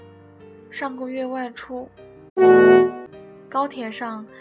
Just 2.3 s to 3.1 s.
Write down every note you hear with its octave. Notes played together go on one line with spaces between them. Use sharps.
E2 B2 A3 F#4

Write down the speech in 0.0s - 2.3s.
上个月外出，